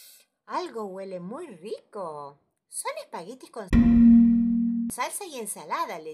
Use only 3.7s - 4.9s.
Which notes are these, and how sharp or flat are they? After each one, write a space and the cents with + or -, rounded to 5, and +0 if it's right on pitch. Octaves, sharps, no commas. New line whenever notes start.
G3 -30 A#3 +0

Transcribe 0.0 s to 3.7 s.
algo huele muy rico. Son espaguetis con